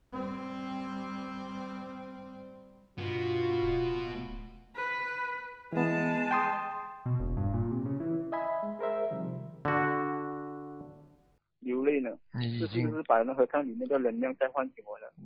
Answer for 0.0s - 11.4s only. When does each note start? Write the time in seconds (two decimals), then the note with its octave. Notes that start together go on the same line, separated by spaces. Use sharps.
0.13 G3 C4
2.98 G2 B2 B3 F4
3.62 D1
4.76 B4
5.73 E3 G#3 B3 A5
6.31 G5 C6 D#6
7.06 B2
7.19 E1
7.37 G2
7.54 A#2
7.71 C3
7.86 C#3
8.00 E3
8.32 D#5 E5 G#5 B5
8.63 G#3
8.79 G#4 A#4 C5 E5
9.11 C3 D#3 F3 G3
9.65 D3 F#4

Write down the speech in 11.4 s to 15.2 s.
流泪呢？你已经这是不是白人和尚里面的能量在唤醒我了？